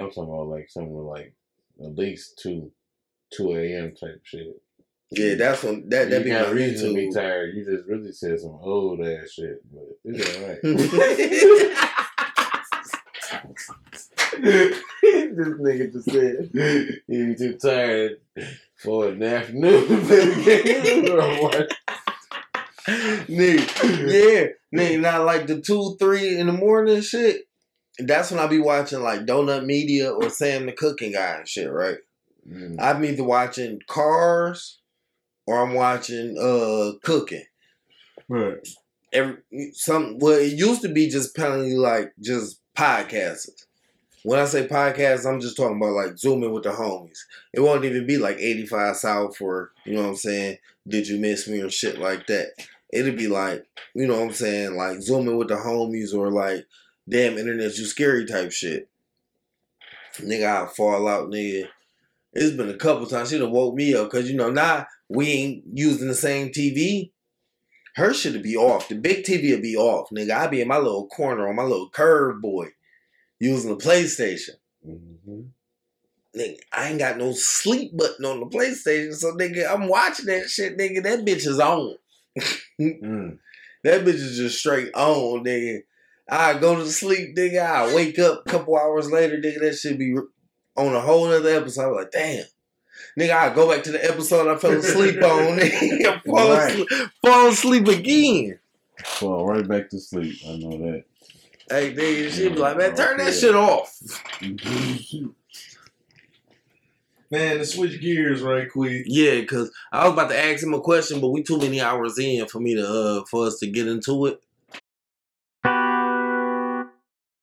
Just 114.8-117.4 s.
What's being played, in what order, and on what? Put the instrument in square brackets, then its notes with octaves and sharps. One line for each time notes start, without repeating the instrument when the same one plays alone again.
[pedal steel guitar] B3 F#4 G4 B4